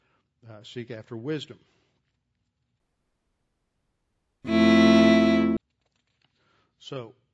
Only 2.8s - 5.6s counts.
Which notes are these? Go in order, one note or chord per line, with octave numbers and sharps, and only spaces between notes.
F2 A3 E4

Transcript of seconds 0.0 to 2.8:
uh, seek after wisdom.